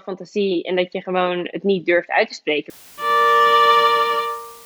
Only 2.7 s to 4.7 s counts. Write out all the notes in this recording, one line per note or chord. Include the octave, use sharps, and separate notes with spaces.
A#4 D5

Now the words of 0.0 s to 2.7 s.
fantasie en dat je gewoon het niet durft uit te spreken.